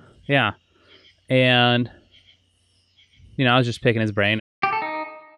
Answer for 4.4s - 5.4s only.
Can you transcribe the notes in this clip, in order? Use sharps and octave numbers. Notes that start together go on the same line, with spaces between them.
G4
A4
D#4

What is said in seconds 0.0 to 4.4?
Yeah, and you know I was just picking his brain.